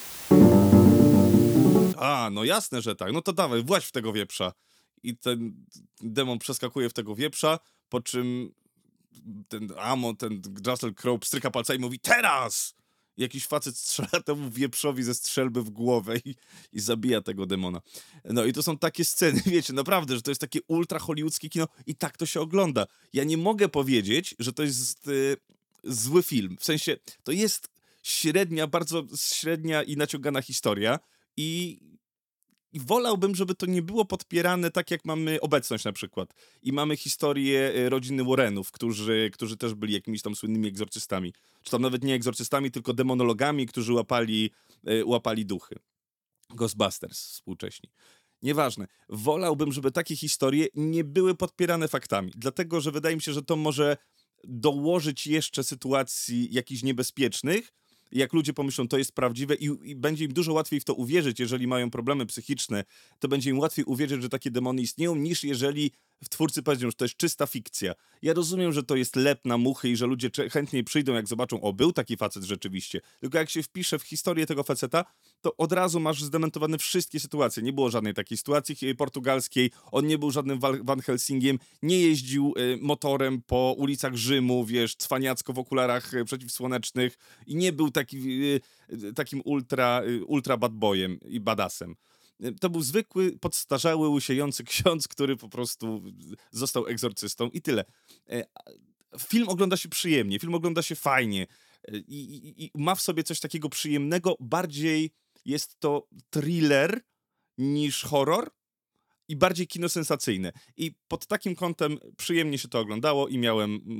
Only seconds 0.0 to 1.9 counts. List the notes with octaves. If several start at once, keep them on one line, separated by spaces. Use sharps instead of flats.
D3 F#3
G2 A#2
G2
G2
G2 A#2
A#2 D3
A#2 D3
G2 A#2
A#2 D3
C3 D#3
D3 F#3
F#3 A3